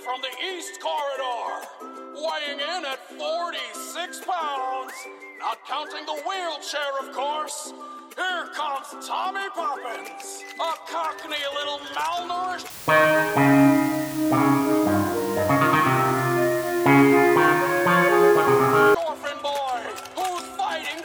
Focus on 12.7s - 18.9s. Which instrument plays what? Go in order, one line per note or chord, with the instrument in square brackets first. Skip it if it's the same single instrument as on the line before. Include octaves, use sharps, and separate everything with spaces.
[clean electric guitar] D#3 [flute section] D#4
[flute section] G#4
[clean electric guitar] C#3 [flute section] D#5
[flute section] D#4
D#5
D#4
[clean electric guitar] C3
[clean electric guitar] C#3 [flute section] G#4
[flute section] D#4
[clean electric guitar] G2 [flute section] F4
[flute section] A#4
[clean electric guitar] G2 [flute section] D#5
[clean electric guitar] C#3
[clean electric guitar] D#3 [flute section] F4
[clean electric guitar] D#3
[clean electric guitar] C3 [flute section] F4
[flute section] F4
D#5
F4
[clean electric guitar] C#3 [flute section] G#4
[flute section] F4
[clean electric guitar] D#3 [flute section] F4
[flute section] C#5
[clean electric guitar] F3 [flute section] F4
[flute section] G#4
[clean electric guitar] D#3 [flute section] G#4
[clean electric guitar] C3
[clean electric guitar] C3 [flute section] G#4
[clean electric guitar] D#3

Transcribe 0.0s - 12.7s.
from the East Corridor, weighing in at 46 pounds, not counting the wheelchair, of course. Here comes Tommy Poppins, a cockney little malnourished